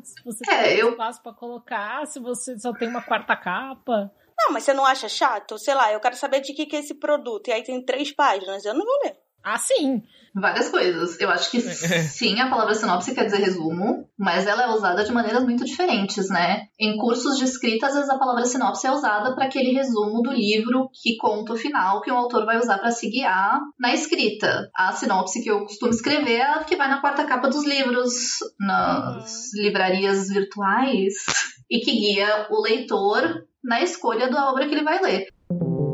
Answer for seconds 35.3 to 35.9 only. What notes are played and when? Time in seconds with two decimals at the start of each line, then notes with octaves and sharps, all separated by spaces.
35.50 F3
35.61 C3 E3
35.79 D3